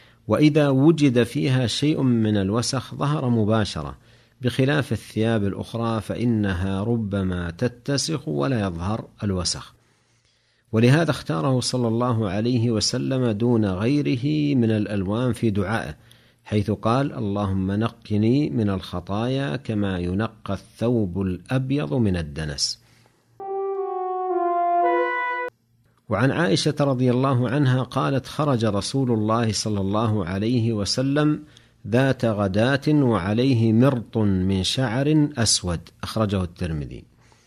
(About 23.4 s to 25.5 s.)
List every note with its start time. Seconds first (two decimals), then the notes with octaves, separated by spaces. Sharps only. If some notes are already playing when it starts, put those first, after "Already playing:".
Already playing: G4
23.76 F#4
24.29 F4
24.83 B4